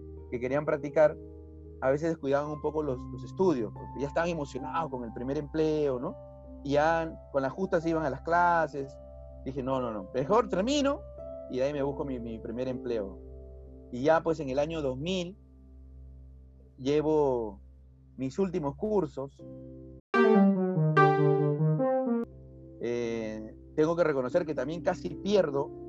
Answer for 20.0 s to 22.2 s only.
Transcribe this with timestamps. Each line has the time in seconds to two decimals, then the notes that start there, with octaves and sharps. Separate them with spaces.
20.14 A#3 G4
20.24 A3
20.35 G3
20.55 F#3
20.75 D#3
20.95 D3 G4
21.17 D3
21.38 D3
21.58 D#3
21.78 C4
22.06 A#3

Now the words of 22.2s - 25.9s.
eh, tengo que reconocer que también casi pierdo